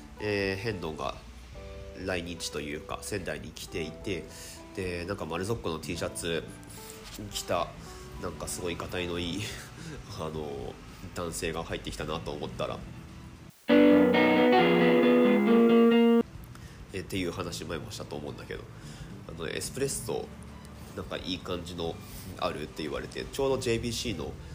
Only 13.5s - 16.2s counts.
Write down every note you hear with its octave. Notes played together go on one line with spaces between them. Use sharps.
B3 D4
F#2
B3 D#4
B3
F#4
F2 F4 G#4
B3
B3
G#3
A#3
A#3
A#3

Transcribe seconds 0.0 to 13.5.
えー、ヘンドンが来日というか仙台に来ていて でなんか丸底の T シャツ 着たなんかすごいがたいのいいあの男性が入ってきたなと思ったら